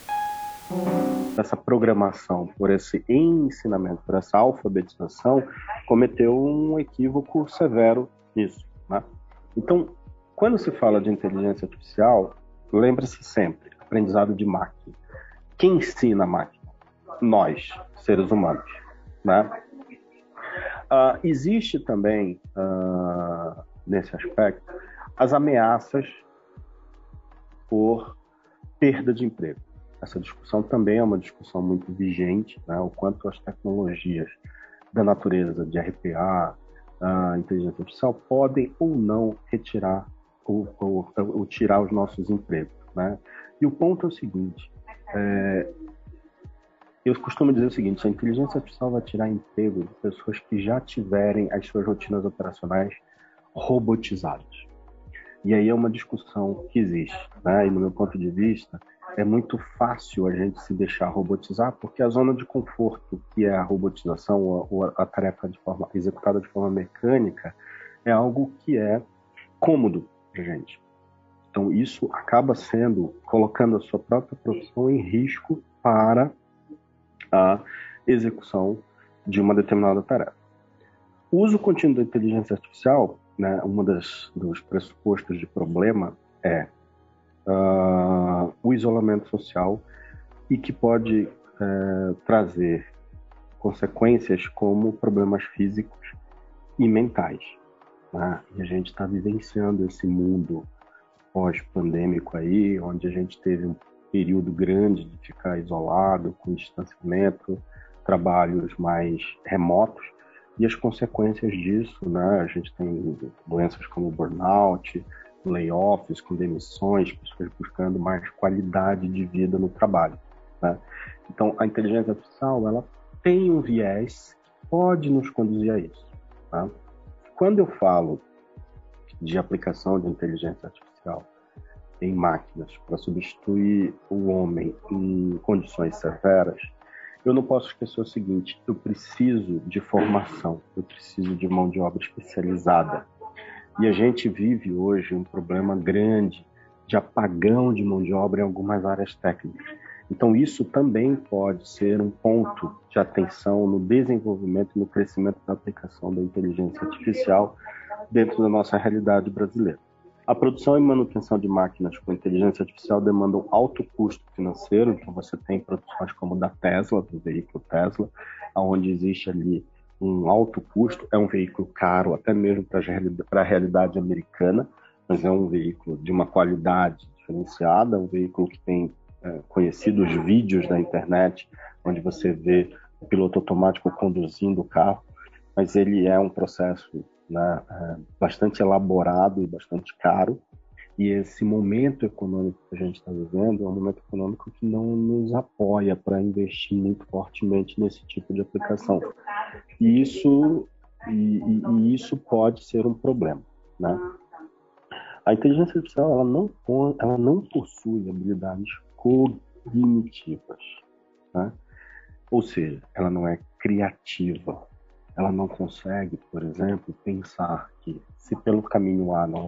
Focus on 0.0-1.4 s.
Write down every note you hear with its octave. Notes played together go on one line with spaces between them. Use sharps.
G#5
F3 F#3
G3 C4 D4 F#4